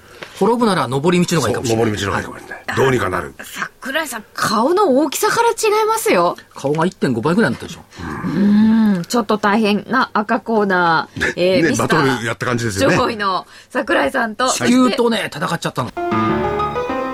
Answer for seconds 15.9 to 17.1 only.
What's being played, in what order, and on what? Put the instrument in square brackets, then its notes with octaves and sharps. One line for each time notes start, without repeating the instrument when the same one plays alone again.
[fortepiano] F4
A2
D2
G#4
D#6
B4
C4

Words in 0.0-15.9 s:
転ぶなら上り道の方がいいかもしれない。登り道の方がいいかもしれない。どうにかなる。桜井さん、顔の大きさから違いますよ。顔が1.5倍ぐらいになったでしょ。うん、ちょっと大変な赤コーナー、 えーねバトルやった感じですよね上位の桜井さんと、地球とね、戦っちゃったの。